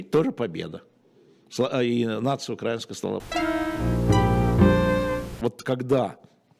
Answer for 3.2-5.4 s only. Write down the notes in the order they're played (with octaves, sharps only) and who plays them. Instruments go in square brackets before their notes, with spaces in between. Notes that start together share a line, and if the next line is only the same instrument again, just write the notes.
[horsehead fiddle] D#4 E4 [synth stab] E5 F5
[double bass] A#1
[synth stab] G#2 B5 [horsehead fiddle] G4
[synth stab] F2 G3 [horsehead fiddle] D4 C5